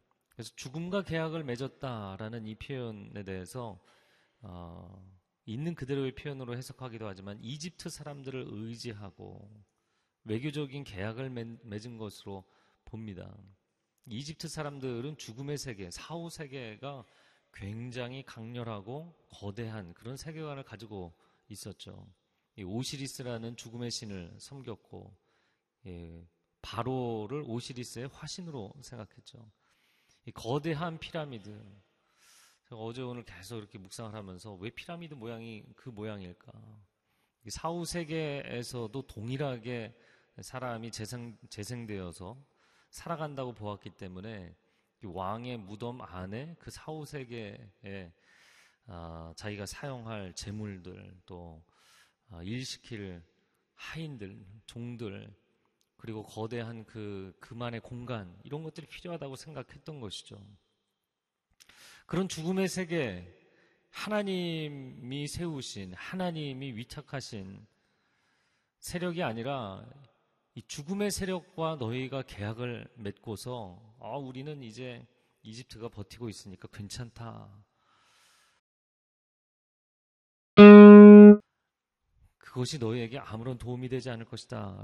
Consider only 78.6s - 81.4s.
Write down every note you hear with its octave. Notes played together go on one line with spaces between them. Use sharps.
G#3